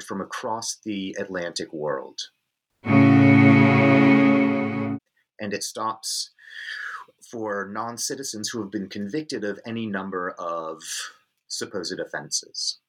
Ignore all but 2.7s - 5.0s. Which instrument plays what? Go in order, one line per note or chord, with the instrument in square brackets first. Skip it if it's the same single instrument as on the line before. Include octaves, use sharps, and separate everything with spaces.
[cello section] A2 C#3 F#4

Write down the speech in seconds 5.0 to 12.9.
And it stops for non citizens who have been convicted of any number of supposed offenses.